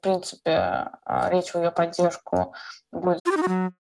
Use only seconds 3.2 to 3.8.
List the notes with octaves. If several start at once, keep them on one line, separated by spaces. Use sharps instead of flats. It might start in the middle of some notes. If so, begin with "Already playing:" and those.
F4
G4
D#4
F#4
F#3